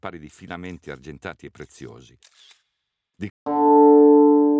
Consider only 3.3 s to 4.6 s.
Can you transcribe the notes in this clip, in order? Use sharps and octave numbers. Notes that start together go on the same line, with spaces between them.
D3